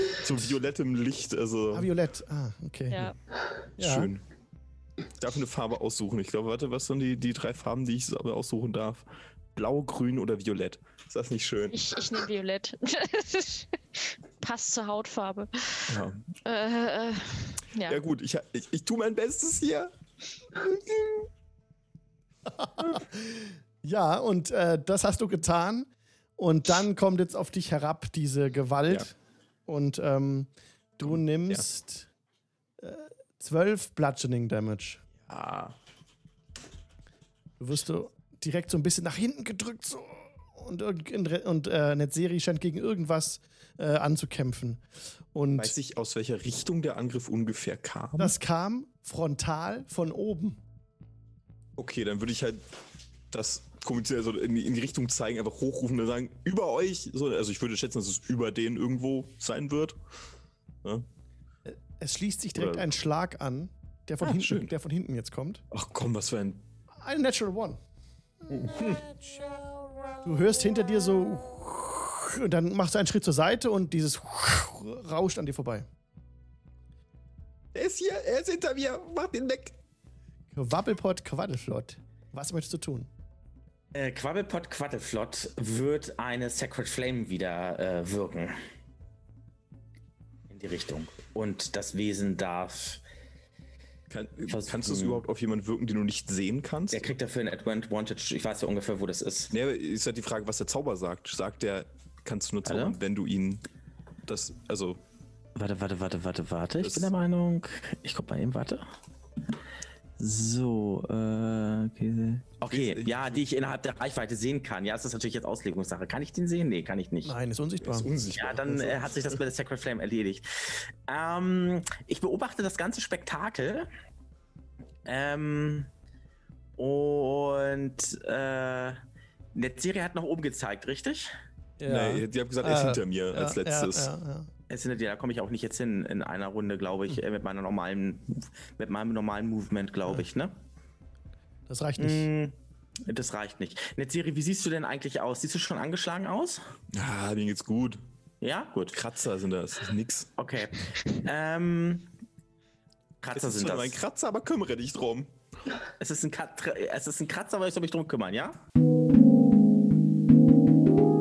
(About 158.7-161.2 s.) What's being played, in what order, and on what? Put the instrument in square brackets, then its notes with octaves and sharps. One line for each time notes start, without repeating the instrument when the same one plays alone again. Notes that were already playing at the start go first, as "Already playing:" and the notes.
[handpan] D#3 B3
C#4
G#3 A#3 C4
G#3
D#3
D#3 A#3 C4
B3 C#4
D#3 C#4 D#4
F4 G4
G#4